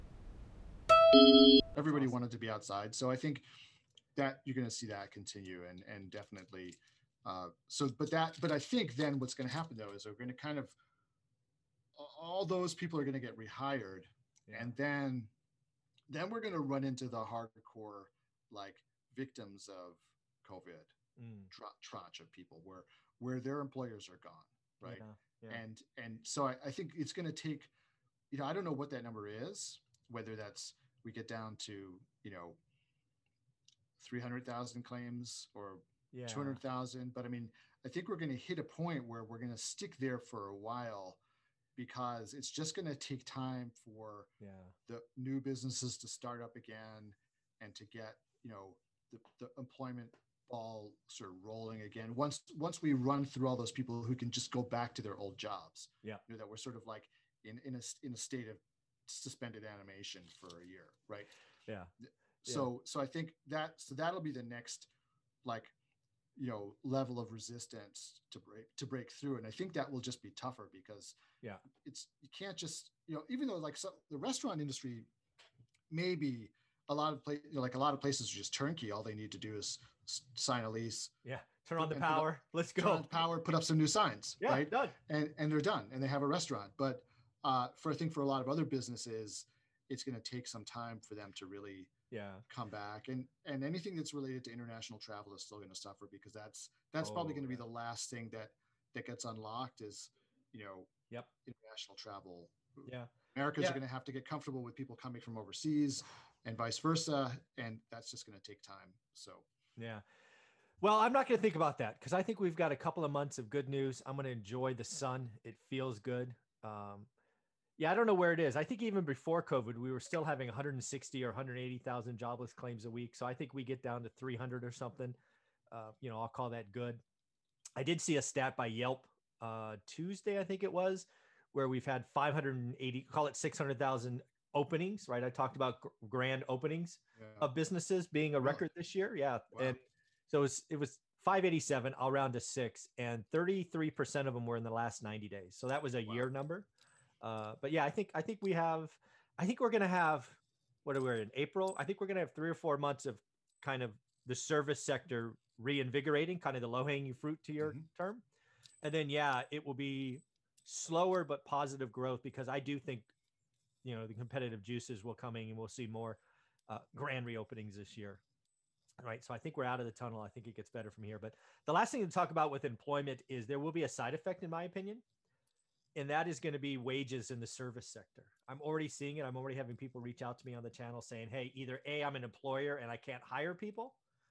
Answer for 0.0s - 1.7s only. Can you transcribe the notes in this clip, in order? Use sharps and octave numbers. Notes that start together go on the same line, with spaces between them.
E5
C4 C#4 G#4